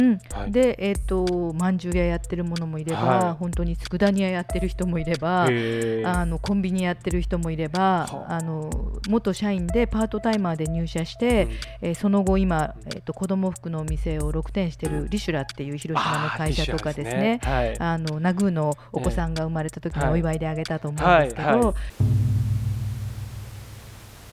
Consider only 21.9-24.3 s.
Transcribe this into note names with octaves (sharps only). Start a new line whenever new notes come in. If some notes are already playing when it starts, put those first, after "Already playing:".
G1 C2 G#2 B2